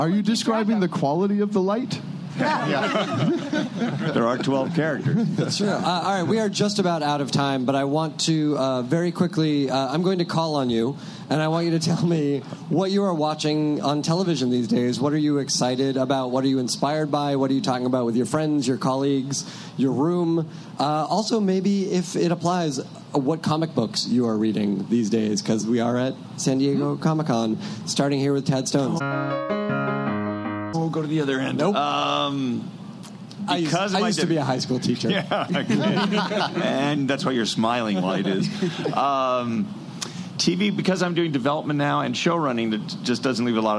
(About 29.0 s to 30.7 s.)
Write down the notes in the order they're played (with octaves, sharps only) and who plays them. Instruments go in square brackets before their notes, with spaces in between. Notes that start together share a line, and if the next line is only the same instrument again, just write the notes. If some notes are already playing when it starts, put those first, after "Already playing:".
Already playing: [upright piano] C#3
D#4
C#5
G#3
C#3
G#3
G#2
D#4
G#2